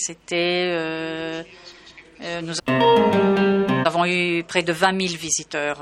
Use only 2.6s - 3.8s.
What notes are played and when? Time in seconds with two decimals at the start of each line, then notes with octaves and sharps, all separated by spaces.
2.68 C3
2.80 A#4
2.96 G#2
3.13 G3
3.37 G3
3.69 C3